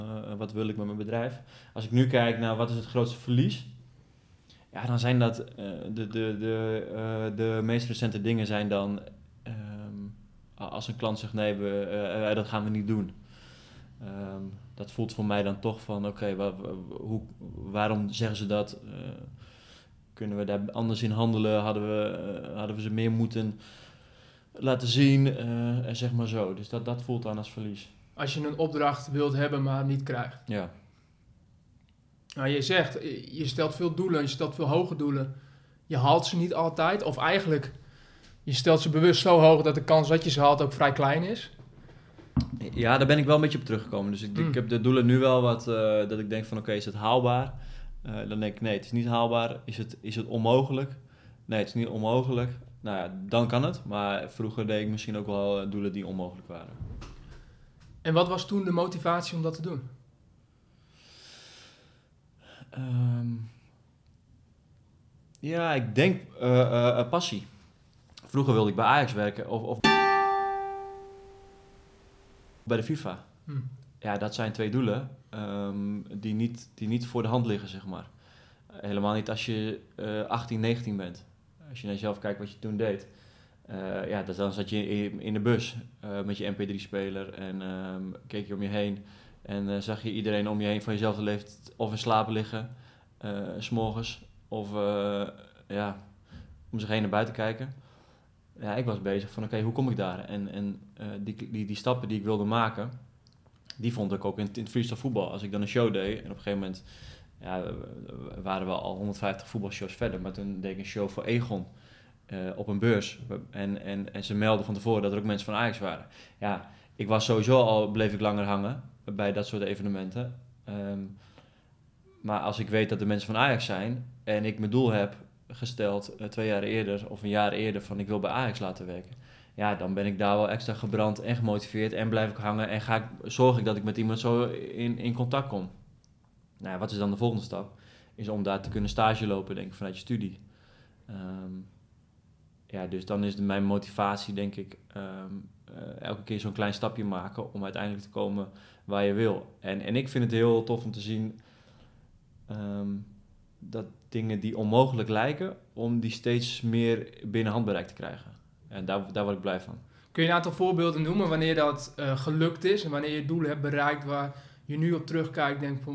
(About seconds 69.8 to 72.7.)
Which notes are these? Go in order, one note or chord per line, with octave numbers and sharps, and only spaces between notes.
G4 A5